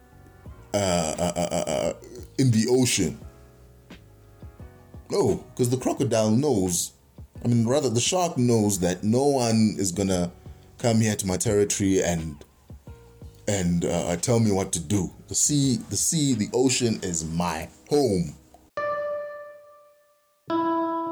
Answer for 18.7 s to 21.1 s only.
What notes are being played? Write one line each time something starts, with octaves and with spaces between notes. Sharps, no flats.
D5
E4